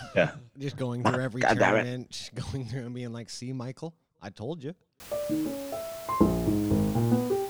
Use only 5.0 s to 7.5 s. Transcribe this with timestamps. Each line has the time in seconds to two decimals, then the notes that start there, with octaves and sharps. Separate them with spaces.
5.11 D5
5.29 D#3
5.45 C#4
5.72 E5
6.09 C6
6.21 A#1
6.46 G#2
6.70 G#1
6.95 A#2
7.11 B3
7.30 G4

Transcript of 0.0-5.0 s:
Yeah. just going through every God tournament, going through and being like, see, Michael, I told you.